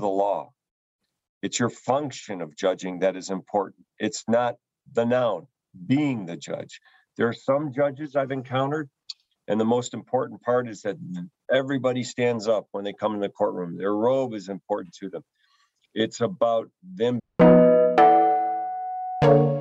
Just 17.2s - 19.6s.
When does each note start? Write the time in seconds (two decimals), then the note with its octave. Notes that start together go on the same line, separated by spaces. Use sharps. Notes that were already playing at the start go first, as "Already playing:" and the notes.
17.40 F3 B3 D#4 B4 D#5
17.98 E4 A4 D5 F#5
19.22 D3 A#3 C#5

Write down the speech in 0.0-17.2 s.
the law. It's your function of judging that is important. It's not the noun, being the judge. There are some judges I've encountered, and the most important part is that everybody stands up when they come in the courtroom. Their robe is important to them. It's about them